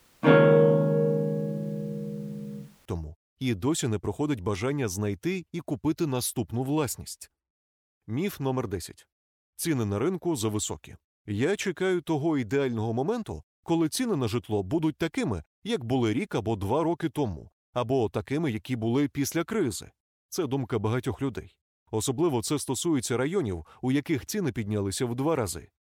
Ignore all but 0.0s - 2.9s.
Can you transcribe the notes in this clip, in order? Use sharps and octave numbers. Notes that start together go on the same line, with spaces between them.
C#2 D#3 A#3 C#4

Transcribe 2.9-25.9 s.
тому, і досі не проходить бажання знайти і купити наступну власність. Міф номер 10. ціни на ринку зависокі. Я чекаю того ідеального моменту, коли ціни на житло будуть такими, як були рік або два роки тому, або такими, які були після кризи. Це думка багатьох людей. Особливо це стосується районів, у яких ціни піднялися в два рази.